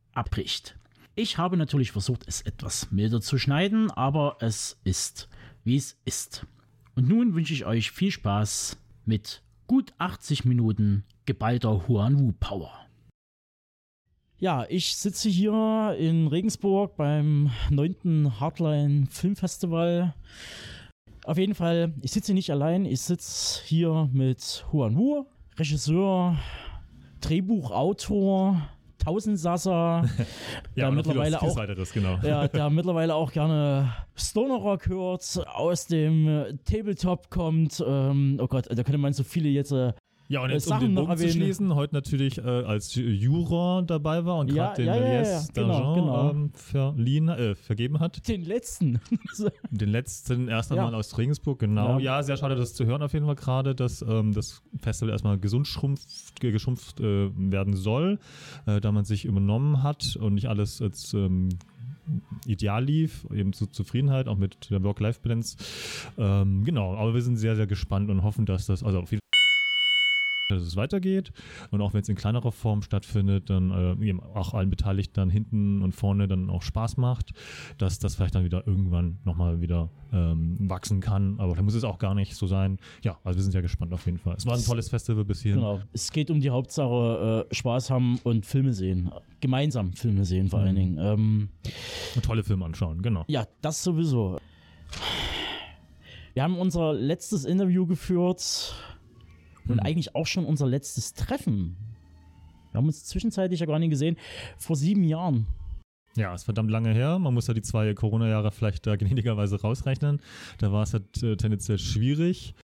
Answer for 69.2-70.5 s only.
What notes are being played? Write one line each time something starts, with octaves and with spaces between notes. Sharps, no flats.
C#7 F#7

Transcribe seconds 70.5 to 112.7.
Fall, dass es weitergeht und auch wenn es in kleinerer Form stattfindet, dann äh, eben auch allen Beteiligten dann hinten und vorne dann auch Spaß macht, dass das vielleicht dann wieder irgendwann nochmal wieder ähm, wachsen kann, aber da muss es auch gar nicht so sein. Ja, also wir sind sehr gespannt auf jeden Fall. Es war ein tolles Festival bis hierhin. Genau. Es geht um die Hauptsache äh, Spaß haben und Filme sehen. Gemeinsam Filme sehen vor allen Dingen. Ähm, Und tolle Filme anschauen, genau. Ja, das sowieso. Wir haben unser letztes Interview geführt und eigentlich auch schon unser letztes Treffen. Wir haben uns zwischenzeitlich ja gar nicht gesehen. Vor sieben Jahren. Ja, ist verdammt lange her. Man muss ja die zwei Corona-Jahre vielleicht da gnädigerweise rausrechnen. Da war es halt äh, tendenziell schwierig.